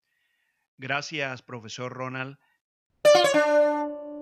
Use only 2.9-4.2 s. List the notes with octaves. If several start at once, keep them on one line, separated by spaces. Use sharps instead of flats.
D5
F4
C#5
D4